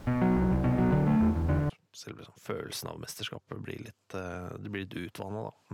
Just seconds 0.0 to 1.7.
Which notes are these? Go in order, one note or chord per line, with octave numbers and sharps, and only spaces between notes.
B2
F#3
C2
C2
B2
F#3
D3
A3
E2
E2
D3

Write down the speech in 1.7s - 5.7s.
selve sånn, følelsen av mesterskapet blir litt, øh, litt utvanna, da.